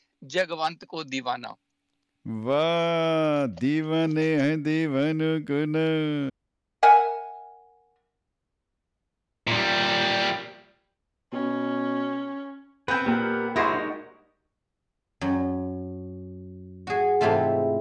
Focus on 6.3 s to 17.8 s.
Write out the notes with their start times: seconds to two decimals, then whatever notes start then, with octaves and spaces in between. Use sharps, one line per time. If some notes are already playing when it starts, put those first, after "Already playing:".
6.83 A#4 E5 F#5 G#5
9.47 A#2 G3
11.33 B2 C#4
12.88 B3 C4 B4 G5
13.06 A#2 G4 A#4 F#5
13.56 G3 G#3 E4 F#4 A#4 C5
13.74 D#4 F#4
15.21 F#2
16.87 F#4 G#4
17.21 G#2 C3 E3 A3 F4